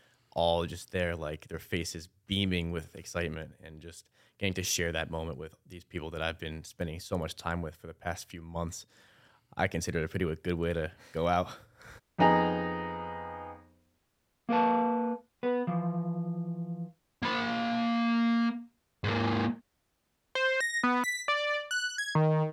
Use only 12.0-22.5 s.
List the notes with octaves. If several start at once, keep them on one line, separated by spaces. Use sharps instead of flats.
F2 B3 D#4 G#4 A#5
A#3 A#4 B4 A5
B3 B4
E3 F3
A#3 B5
G#2 A#3
C5
A#6
B3
B6
D5
F#6
G#6
D#3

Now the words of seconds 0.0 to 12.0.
all just there, like their faces beaming with excitement and just getting to share that moment with these people that I've been spending so much time with for the past few months. I consider it a pretty good way to go out.